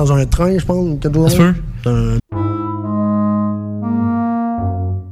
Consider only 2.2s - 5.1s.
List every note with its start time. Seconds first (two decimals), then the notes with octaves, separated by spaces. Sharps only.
2.32 G#2 E4
2.82 G#3
3.80 A#3
4.58 F#2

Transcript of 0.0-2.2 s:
dans un train, je pense. quelque chose. Un